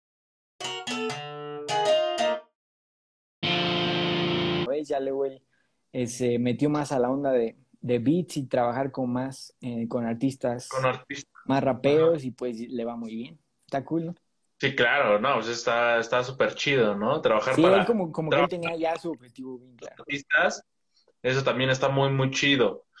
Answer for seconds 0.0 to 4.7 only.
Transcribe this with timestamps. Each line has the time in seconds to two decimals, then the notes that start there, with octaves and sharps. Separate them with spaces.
0.61 F#4 A#4
0.87 B3 A4
1.10 D3
1.68 D#3 G#4 F#5
1.85 D#4 F4
2.18 A3 A#3 D#4 F4
3.44 D3 F3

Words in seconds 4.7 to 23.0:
vez. Ya luego él eh, se metió más a la onda de, de beats y trabajar con más, eh, con artistas, más rapeos y pues le va muy bien. Está cool, ¿no? Sí, claro, no, pues está súper chido, ¿no? Trabajar sí, para... como, como que él tenía ya su objetivo bien claro. Artistas, eso también está muy, muy chido.